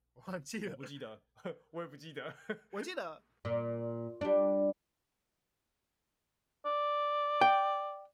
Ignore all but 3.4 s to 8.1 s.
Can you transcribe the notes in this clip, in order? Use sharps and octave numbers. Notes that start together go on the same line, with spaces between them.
A#2
G3 D4
D5
G5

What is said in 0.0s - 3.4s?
我忘记了，我不记得，我也不记得。我记得，